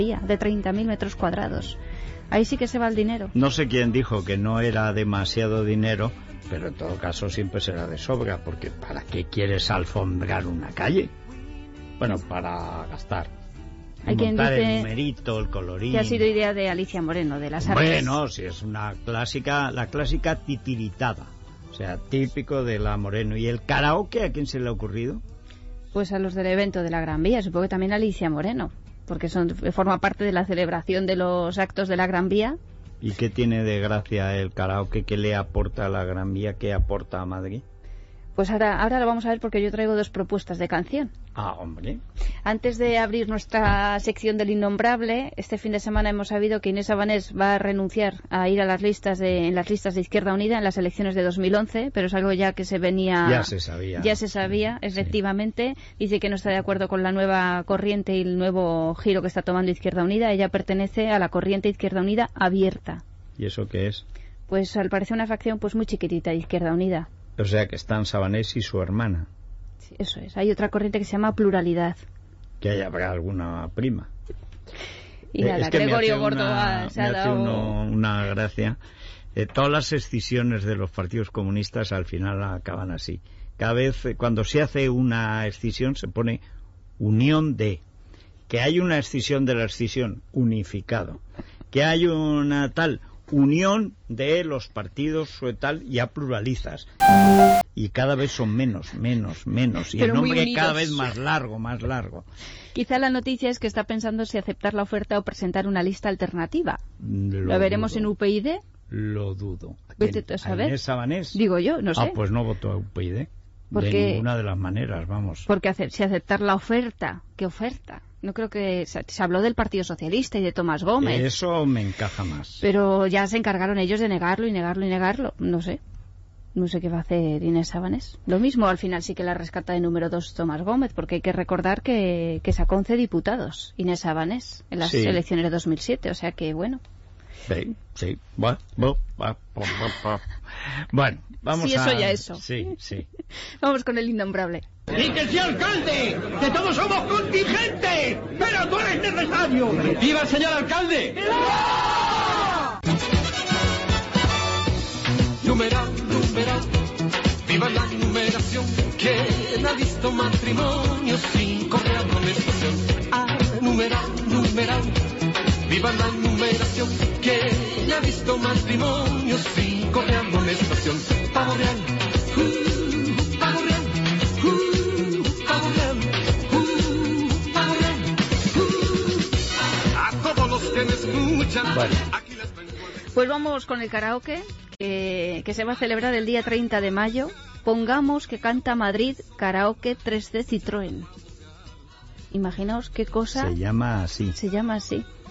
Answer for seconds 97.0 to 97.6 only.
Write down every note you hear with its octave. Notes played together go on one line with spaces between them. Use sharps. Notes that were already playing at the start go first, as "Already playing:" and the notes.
Already playing: G5
G2
G3
F5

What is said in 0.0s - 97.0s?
Vía de 30.000 metros cuadrados? Ahí sí que se va el dinero. No sé quién dijo que no era demasiado dinero, pero en todo caso siempre será de sobra, porque ¿para qué quieres alfombrar una calle? Bueno, para gastar. Hay quien dice el numerito, el colorín. Que ha sido idea de Alicia Moreno, de las artes. Bueno, sí, es una clásica, la clásica titiritada. O sea, típico de la Moreno. ¿Y el karaoke a quién se le ha ocurrido? Pues a los del evento de la Gran Vía, supongo que también a Alicia Moreno, porque son, forma parte de la celebración de los actos de la Gran Vía. ¿Y qué tiene de gracia el karaoke? ¿Qué le aporta a la Gran Vía? ¿Qué aporta a Madrid? Pues ahora, ahora lo vamos a ver porque yo traigo dos propuestas de canción. Ah, hombre. Antes de abrir nuestra sección del innombrable, este fin de semana hemos sabido que Inés Abanés va a renunciar a ir a las listas de, en las listas de Izquierda Unida en las elecciones de 2011, pero es algo ya que se venía... Ya se sabía. Ya se sabía, efectivamente. Dice que no está de acuerdo con la nueva corriente y el nuevo giro que está tomando Izquierda Unida. Ella pertenece a la corriente Izquierda Unida abierta. ¿Y eso qué es? Pues al parecer una facción pues muy chiquitita de Izquierda Unida. O sea que están Sabanés y su hermana. Sí, eso es. Hay otra corriente que se llama pluralidad. Que haya habrá alguna prima. Y nada, es que Gregorio Gordo una, se ha dado... una gracia. Eh, todas las escisiones de los partidos comunistas al final acaban así. Cada vez, eh, cuando se hace una escisión, se pone unión de. Que hay una escisión de la escisión, unificado. Que hay una tal unión de los partidos o tal, ya pluralizas